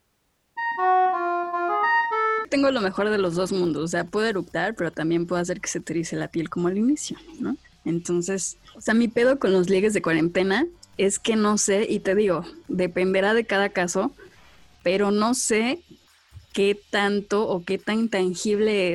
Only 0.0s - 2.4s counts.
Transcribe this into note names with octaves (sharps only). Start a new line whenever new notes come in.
A#5
F#4
F4
F4
G#4
A#5
A4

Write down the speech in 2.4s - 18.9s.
tengo lo mejor de los dos mundos. O sea, puedo eructar, pero también puedo hacer que se te erice la piel como al inicio, ¿no? Entonces, o sea, mi pedo con los ligues de cuarentena es que no sé, y te digo, dependerá de cada caso, pero no sé qué tanto o qué tan tangible